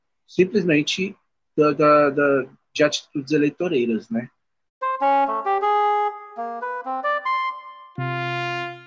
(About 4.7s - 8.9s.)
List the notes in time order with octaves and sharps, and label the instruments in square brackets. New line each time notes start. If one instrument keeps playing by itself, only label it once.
[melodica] C5
C#4
A3
G4
G#4
A#3
B4
C4
D5
C6
[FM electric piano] C3 [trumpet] F4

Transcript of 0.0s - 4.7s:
simplesmente da, da, da de atitudes eleitoreiras, né?